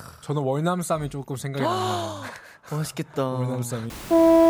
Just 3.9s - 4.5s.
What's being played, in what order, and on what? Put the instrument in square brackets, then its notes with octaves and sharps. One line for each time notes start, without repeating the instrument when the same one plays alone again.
[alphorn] E4